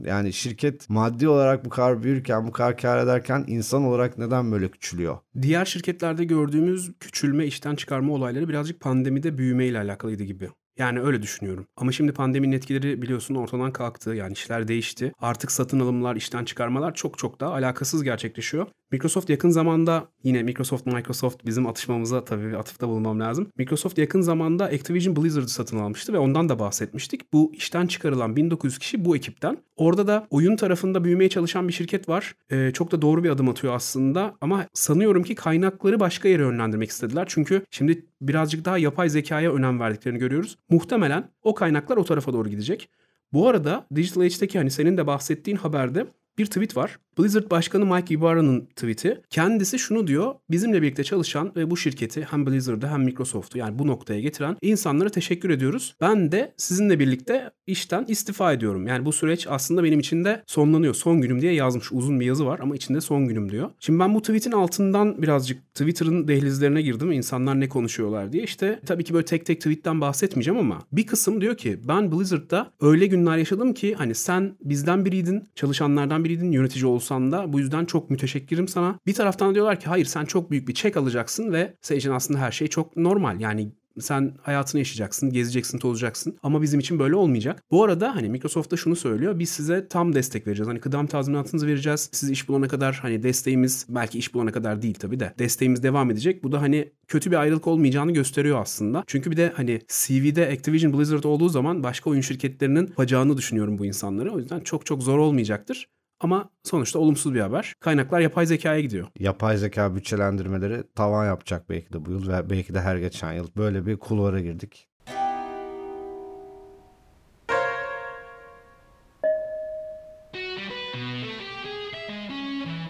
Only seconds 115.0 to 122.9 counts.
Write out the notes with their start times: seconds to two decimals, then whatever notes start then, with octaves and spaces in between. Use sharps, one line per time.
115.07 B3 D#4 E4 G4
117.49 A#4 C5 C#5 F5
119.24 D#5
120.34 F#4
120.57 G3
120.70 B4
120.94 B2
121.22 A3
121.40 G4
121.65 G#4
121.93 E5
122.09 G#3
122.30 C#4
122.65 E3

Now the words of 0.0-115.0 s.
Yani şirket maddi olarak bu kadar büyürken, bu kadar kar ederken insan olarak neden böyle küçülüyor? Diğer şirketlerde gördüğümüz küçülme, işten çıkarma olayları birazcık pandemide büyümeyle alakalıydı gibi. Yani öyle düşünüyorum. Ama şimdi pandeminin etkileri biliyorsun ortadan kalktı. Yani işler değişti. Artık satın alımlar, işten çıkarmalar çok çok daha alakasız gerçekleşiyor. Microsoft yakın zamanda yine Microsoft Microsoft bizim atışmamıza tabii atıfta bulunmam lazım. Microsoft yakın zamanda Activision Blizzard'ı satın almıştı ve ondan da bahsetmiştik. Bu işten çıkarılan 1900 kişi bu ekipten. Orada da oyun tarafında büyümeye çalışan bir şirket var. Ee, çok da doğru bir adım atıyor aslında ama sanıyorum ki kaynakları başka yere yönlendirmek istediler. Çünkü şimdi birazcık daha yapay zekaya önem verdiklerini görüyoruz. Muhtemelen o kaynaklar o tarafa doğru gidecek. Bu arada Digital Age'deki hani senin de bahsettiğin haberde bir tweet var. Blizzard Başkanı Mike Ibarra'nın tweet'i. Kendisi şunu diyor. Bizimle birlikte çalışan ve bu şirketi hem Blizzard'ı hem Microsoft'u yani bu noktaya getiren insanlara teşekkür ediyoruz. Ben de sizinle birlikte işten istifa ediyorum. Yani bu süreç aslında benim için de sonlanıyor. Son günüm diye yazmış. Uzun bir yazı var ama içinde son günüm diyor. Şimdi ben bu tweet'in altından birazcık Twitter'ın dehlizlerine girdim. İnsanlar ne konuşuyorlar diye. İşte tabii ki böyle tek tek tweet'ten bahsetmeyeceğim ama bir kısım diyor ki ben Blizzard'da öyle günler yaşadım ki hani sen bizden biriydin, çalışanlardan biriydin, yönetici olsan olsan da bu yüzden çok müteşekkirim sana. Bir taraftan diyorlar ki hayır sen çok büyük bir çek alacaksın ve senin aslında her şey çok normal. Yani sen hayatını yaşayacaksın, gezeceksin, tozacaksın ama bizim için böyle olmayacak. Bu arada hani Microsoft da şunu söylüyor. Biz size tam destek vereceğiz. Hani kıdem tazminatınızı vereceğiz. Siz iş bulana kadar hani desteğimiz belki iş bulana kadar değil tabii de desteğimiz devam edecek. Bu da hani kötü bir ayrılık olmayacağını gösteriyor aslında. Çünkü bir de hani CV'de Activision Blizzard olduğu zaman başka oyun şirketlerinin bacağını düşünüyorum bu insanları. O yüzden çok çok zor olmayacaktır. Ama sonuçta olumsuz bir haber. Kaynaklar yapay zekaya gidiyor. Yapay zeka bütçelendirmeleri tavan yapacak belki de bu yıl ve belki de her geçen yıl. Böyle bir kulvara girdik.